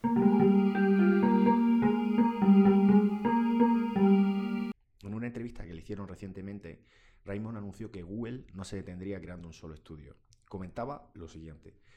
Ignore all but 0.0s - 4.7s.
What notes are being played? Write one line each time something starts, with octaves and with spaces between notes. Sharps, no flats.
A#3
G3
G#3
G3
G4
F4
A#3
A#3
G#3
A#3
G3
G3
G#3
A#3
A#3
G3